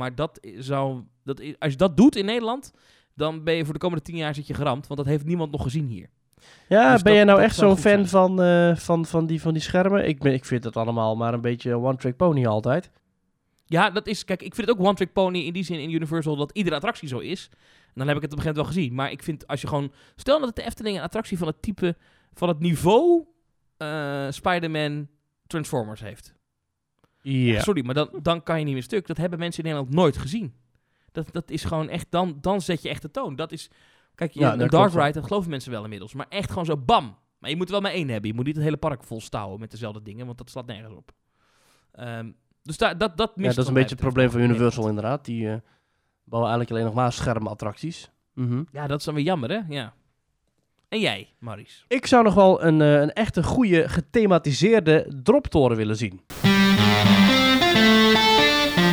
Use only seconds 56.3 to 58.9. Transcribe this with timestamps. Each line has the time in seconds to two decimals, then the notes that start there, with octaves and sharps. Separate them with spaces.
56.45 G3
56.77 G#2
57.05 G2
57.29 C4
57.61 F4
57.75 A3
58.16 A4
58.38 D4
58.78 F3